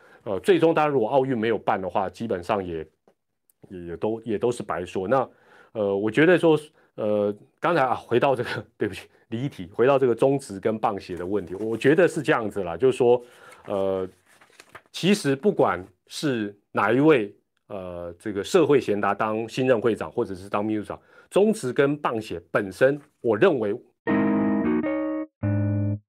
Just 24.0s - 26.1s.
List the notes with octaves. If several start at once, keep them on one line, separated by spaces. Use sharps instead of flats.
G#3 C4 D#4 E4 A#4
A#3 D#4 F#4
D#4 C#5
G#2 D4